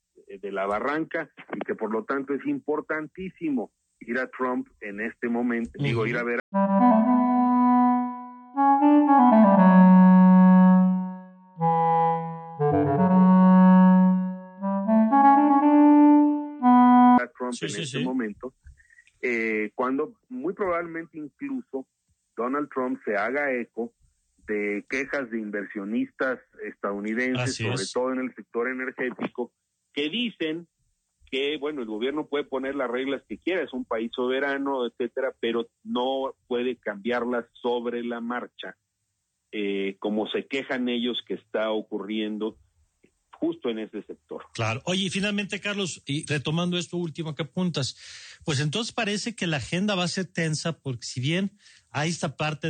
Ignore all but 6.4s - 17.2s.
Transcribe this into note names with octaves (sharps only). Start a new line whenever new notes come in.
G3
G3
B3
A3
B3
C#4
D4
C#4
B3
A3
G3
F#3
E3
D3
G2
C#3
F#3
F#3
G3
A3
C#4
C#4
D4
C#4
D4
B3